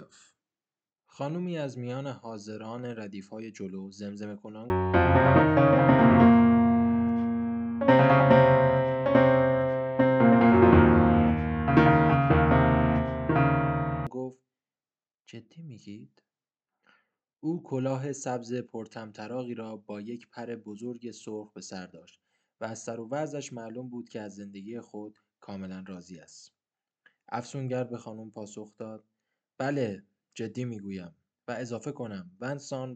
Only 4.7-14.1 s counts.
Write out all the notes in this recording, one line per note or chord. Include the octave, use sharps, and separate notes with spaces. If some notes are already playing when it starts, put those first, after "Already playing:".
Already playing: F#2 F#3
F2 F3
C#3
C3 C4
C#3 C#4
D#3 D#4
C#3 C#4
C4
C#3 C#4
C3 C4
A#2 A#3
F#2 F#3
A#2 A#3
C#4
C3 C4
C#3 C#4
C#3 C#4
C#3 C#4
C3 C4
C#4
C3 C4
C3 C4
A#2 A#3
C4
A#2 A#3
F#2 F#3
F2 F3
D#2 D#3
C#3
D#3
C#3
C#3
D#2 D#3
C3
D#3
C#3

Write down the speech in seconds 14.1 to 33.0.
گفت جدی میگید؟ او کلاه سبز پرتمطراقی را با یک پر بزرگ سرخ به سر داشت و از سر و وضعش معلوم بود که از زندگی خود کاملا راضی است. افسونگر به خانم پاسخ داد بله جدی می‌گویم و اضافه کنم ونسان